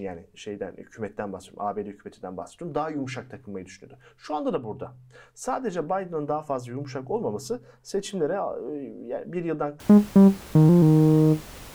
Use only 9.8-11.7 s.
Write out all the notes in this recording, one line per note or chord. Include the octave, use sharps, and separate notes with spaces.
G#3
G3
D#3
F3
D#3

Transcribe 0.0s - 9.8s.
yani şeyden hükümetten bahsediyorum, ABD hükümetinden bahsediyorum. Daha yumuşak takılmayı düşünüyordu. Şu anda da burada. Sadece Biden'ın daha fazla yumuşak olmaması seçimlere e, bir yıldan